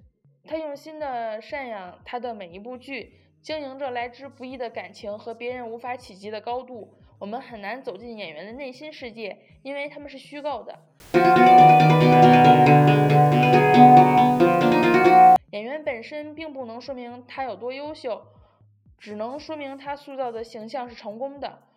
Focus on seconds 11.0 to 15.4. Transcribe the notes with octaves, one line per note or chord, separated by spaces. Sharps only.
F3 F#4
F4
B3 F#4
D5
D#3 D5
B4
D#3 D5
B4
B2 D5
B4
B2 A#4
B4
D3 A#4
D3
G#3
D3
B2
B4
F#3 G#4
D3 B3
F#3
B3
F3
A#3 D4
D#4
A#3 F4
F#4
F3 F#4